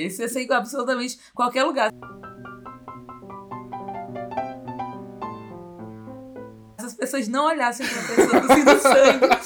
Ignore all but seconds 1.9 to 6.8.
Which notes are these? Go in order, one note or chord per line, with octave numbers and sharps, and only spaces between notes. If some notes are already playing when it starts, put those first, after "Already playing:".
Already playing: B2
D6 F6
G3
E6 G6
B2
D6 F6
C4 C6 E6
C6 E6
B2
C6 E6
G3
B5 D6
B2 A5 C6
G5 B5
G3
G5
F5 A5
B2
D5 F5
A5
C4 E5 G5
B2 A5
G5 B5
G3
A2 A5 C6
F3
A2
C4
A2 B4